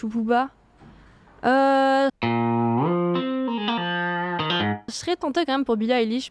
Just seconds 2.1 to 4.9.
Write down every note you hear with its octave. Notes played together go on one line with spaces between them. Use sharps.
A#2
F3
C4
A#3
G#3
A#3
F3
D#3
F3
G#2